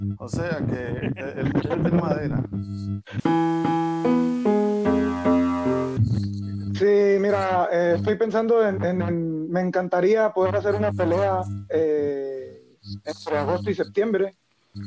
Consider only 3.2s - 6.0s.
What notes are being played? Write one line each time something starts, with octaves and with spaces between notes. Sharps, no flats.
E3
E3
B3
G#3
F2
F2
C3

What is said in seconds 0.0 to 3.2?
O sea que el, el muchacho tiene madera.